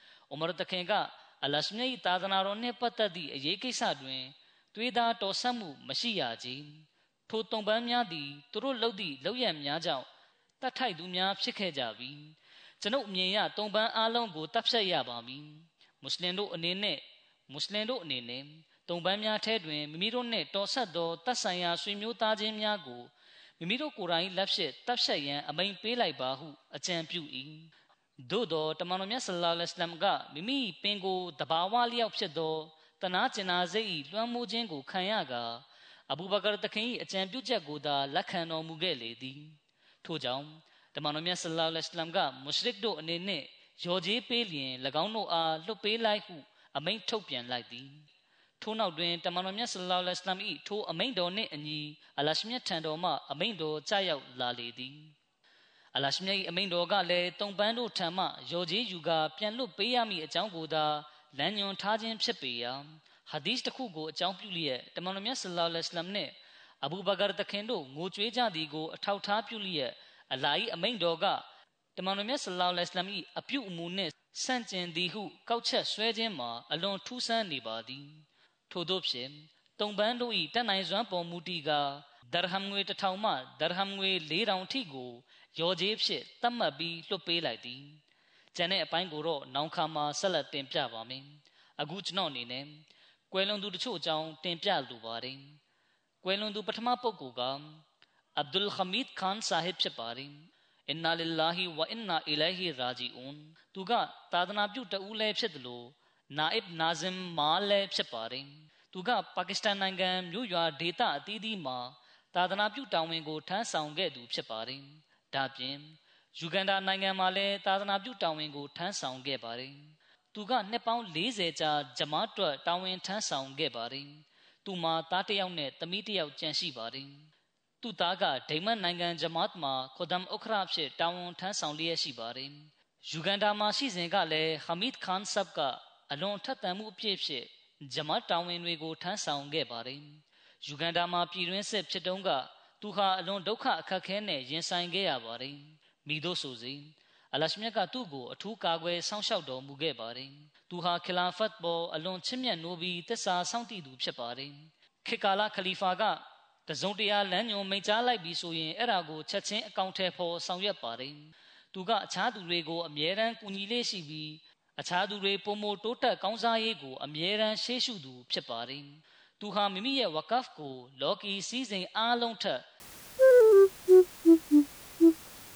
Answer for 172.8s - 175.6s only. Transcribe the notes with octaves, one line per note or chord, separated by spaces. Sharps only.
C5
B4
A4
G4
F#4
E4
D4
E4